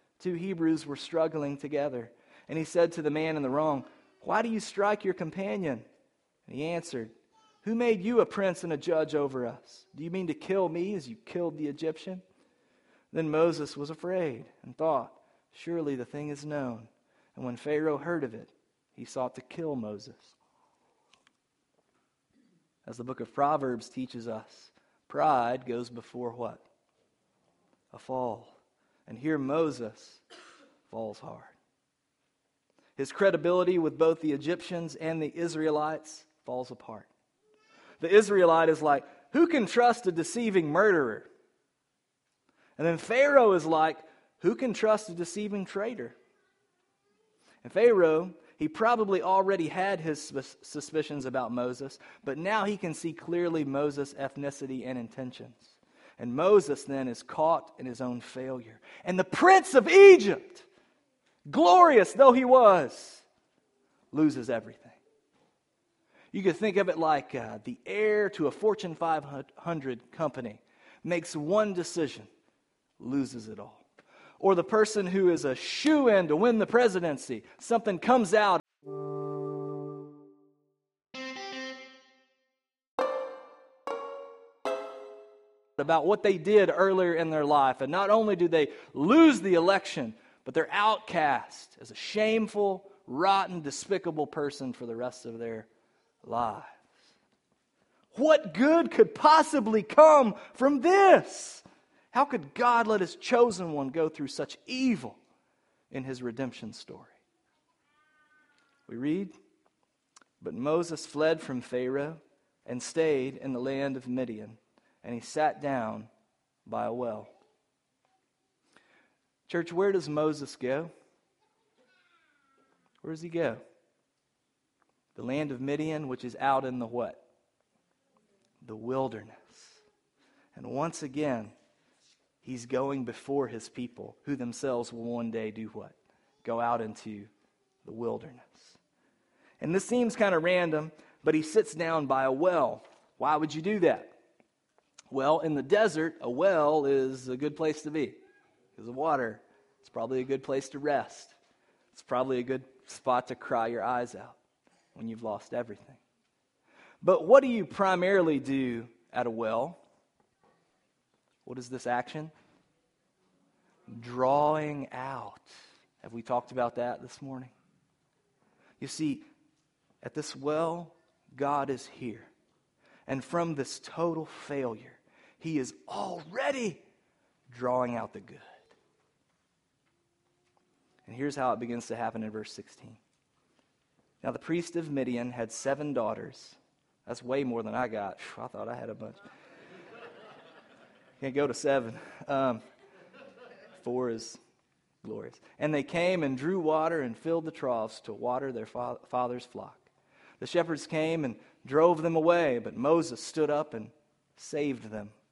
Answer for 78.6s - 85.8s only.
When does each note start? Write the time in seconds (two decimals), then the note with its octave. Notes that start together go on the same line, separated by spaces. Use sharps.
78.85 D3 G4
81.15 C4
81.36 G4
81.53 C4
82.99 C5 D5
83.87 A#4 C#5
84.65 G#4 C5 E5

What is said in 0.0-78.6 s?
two Hebrews were struggling together. And he said to the man in the wrong, Why do you strike your companion? And he answered, Who made you a prince and a judge over us? Do you mean to kill me as you killed the Egyptian? Then Moses was afraid and thought, Surely the thing is known. And when Pharaoh heard of it, he sought to kill Moses. As the book of Proverbs teaches us, pride goes before what? A fall. And here Moses falls hard. His credibility with both the Egyptians and the Israelites falls apart. The Israelite is like, Who can trust a deceiving murderer? And then Pharaoh is like, who can trust a deceiving traitor? And Pharaoh, he probably already had his suspicions about Moses, but now he can see clearly Moses' ethnicity and intentions. And Moses then is caught in his own failure. And the prince of Egypt, glorious though he was, loses everything. You could think of it like uh, the heir to a Fortune 500 company makes one decision, loses it all or the person who is a shoe in to win the presidency, something comes out